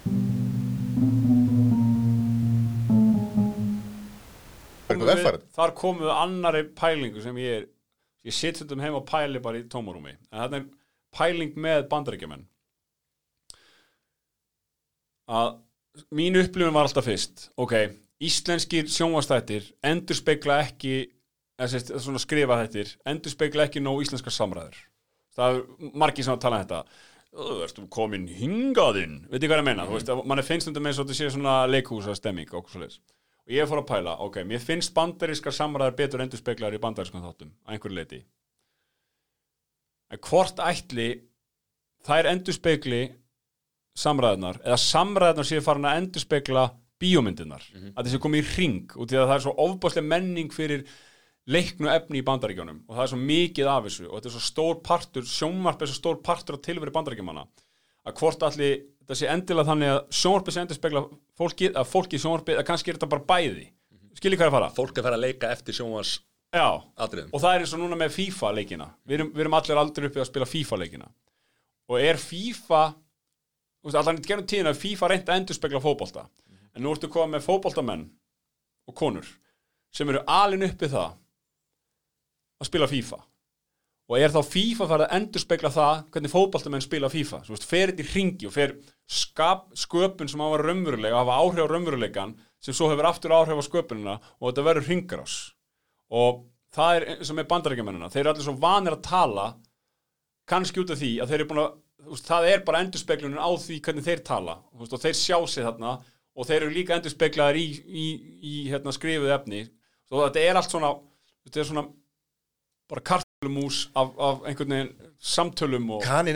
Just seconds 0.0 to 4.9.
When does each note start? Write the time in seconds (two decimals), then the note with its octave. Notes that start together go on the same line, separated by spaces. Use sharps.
0.06 B2 G3
0.29 B2
0.53 B2
0.78 B2
0.97 B3
1.01 A#2 C4
1.24 A#2 B3
1.48 A#2 B3
1.71 A#2 A#3
1.95 A#2
2.19 A#2
2.43 A#2
2.66 A#2
2.89 A2 A3
3.13 A2 G#3
3.37 A2 G#3